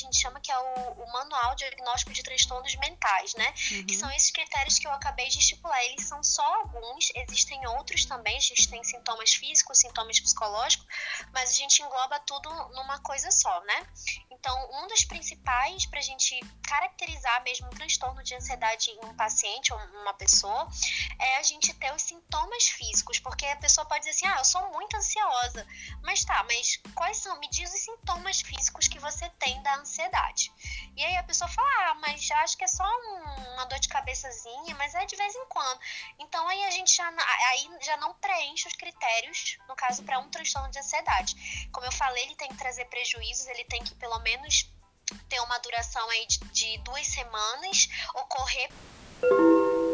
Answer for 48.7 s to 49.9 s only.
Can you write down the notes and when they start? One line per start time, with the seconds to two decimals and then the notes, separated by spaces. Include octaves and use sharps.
49.23 B4
49.31 G4
49.39 E4